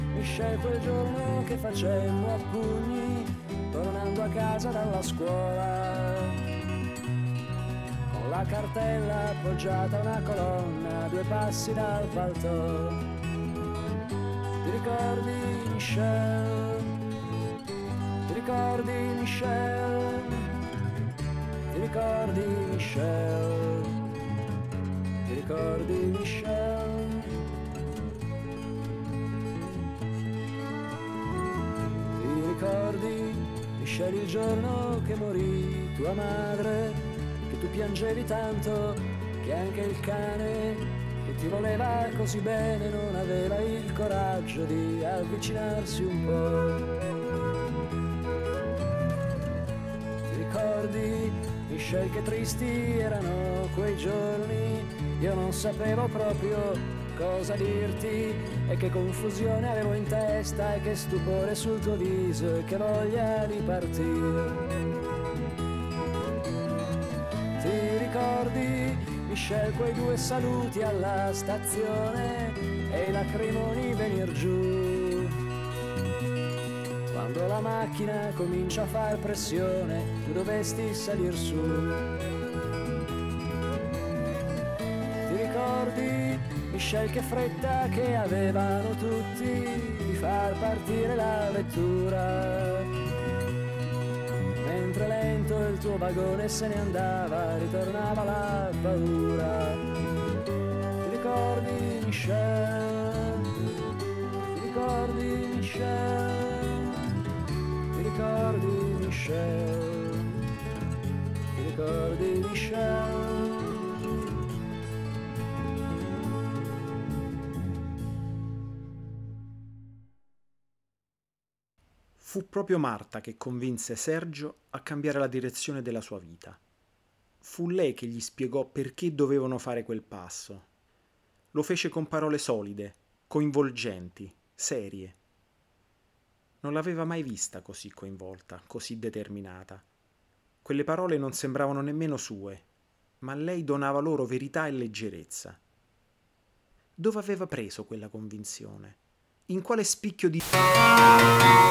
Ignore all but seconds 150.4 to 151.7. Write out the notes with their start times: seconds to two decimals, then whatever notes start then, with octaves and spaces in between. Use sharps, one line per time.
150.53 F#3
150.75 A#3
150.97 A#2
151.19 A#2
151.40 F#3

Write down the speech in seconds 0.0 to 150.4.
Michel, quel giorno che facemmo a pugni tornando a casa dalla scuola? Con la cartella appoggiata a una colonna, due passi dal palto. Ti ricordi, Michel? ricordi Michel? Ti ricordi Michel? Ti ricordi Michel? Ti ricordi Michel il giorno che morì tua madre? Che tu piangevi tanto che anche il cane che ti voleva così bene non aveva il coraggio di avvicinarsi un po'. ricordi, Michel che tristi erano quei giorni, io non sapevo proprio cosa dirti e che confusione avevo in testa e che stupore sul tuo viso e che voglia di partire. Ti ricordi, Michel, quei due saluti alla stazione e i lacrimoni venir giù? Quando la macchina comincia a far pressione, tu dovresti salir su. Ti ricordi, Michel, che fretta che avevano tutti di far partire la vettura? Mentre lento il tuo vagone se ne andava, ritornava la paura. Ti ricordi, Michel? Ti ricordi, Michel? Ricordi Michel? Ti ricordi Michel? Fu proprio Marta che convinse Sergio a cambiare la direzione della sua vita. Fu lei che gli spiegò perché dovevano fare quel passo. Lo fece con parole solide, coinvolgenti, serie non l'aveva mai vista così coinvolta, così determinata. Quelle parole non sembravano nemmeno sue, ma lei donava loro verità e leggerezza. Dove aveva preso quella convinzione? In quale spicchio di